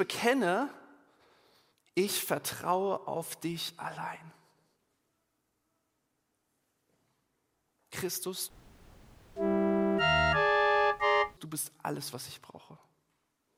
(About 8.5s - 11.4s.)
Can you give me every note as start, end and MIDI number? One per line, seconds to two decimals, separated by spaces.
9.38 9.97 55
9.38 9.97 64
9.99 10.32 39
9.99 10.32 76
9.99 10.32 77
9.99 10.32 82
9.99 10.32 89
10.33 10.90 68
10.33 10.90 74
10.33 10.90 80
10.33 10.90 81
11.01 11.22 68
11.01 11.22 74
11.01 11.22 82
11.01 11.22 84